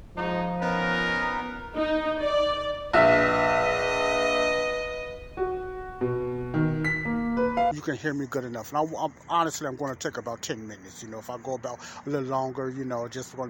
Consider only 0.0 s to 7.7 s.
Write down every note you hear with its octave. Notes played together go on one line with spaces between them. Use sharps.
G#2 F3 D#4
B3 C#4 D#4 A#4
D#4
D5
A#1 B4 D#5 E5
F#4
B2
D#3
B6
A#3
B4
F5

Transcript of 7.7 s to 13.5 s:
you can hear me good enough. And I, am honestly, I'm going to take about 10 minutes. You know, if I go about a little longer, you know, just going